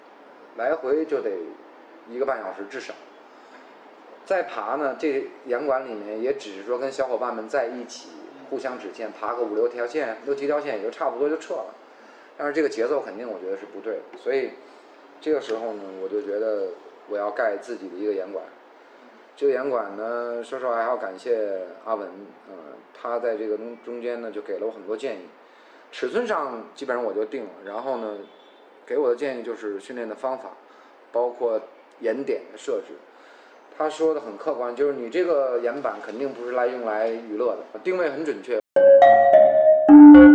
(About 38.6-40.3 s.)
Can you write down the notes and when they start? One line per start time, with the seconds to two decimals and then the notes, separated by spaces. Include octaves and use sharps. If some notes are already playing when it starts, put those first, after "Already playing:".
38.76 C#5
39.02 F5
39.33 D#5
39.89 D4
40.14 C5